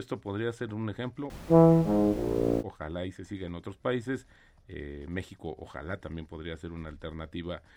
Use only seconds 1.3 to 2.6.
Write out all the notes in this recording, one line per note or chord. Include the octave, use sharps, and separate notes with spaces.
E3
G#2
A#1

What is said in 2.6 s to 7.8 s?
Ojalá y se siga en otros países. Eh, México ojalá también podría ser una alternativa